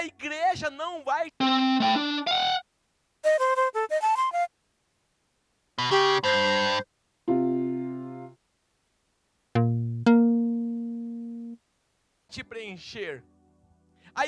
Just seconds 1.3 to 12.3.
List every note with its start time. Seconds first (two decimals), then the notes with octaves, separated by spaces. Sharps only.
1.41 C4
1.80 A3 G5
1.96 D4
2.27 F5 F#5
3.24 D#5
3.39 C5
3.56 C5
3.74 A4
3.90 D#5
4.02 A5
4.17 C6
4.32 F5
5.78 B2
5.91 C#3 G4
6.24 G2 C5
7.28 C3 F4
9.55 A#2
10.06 A#3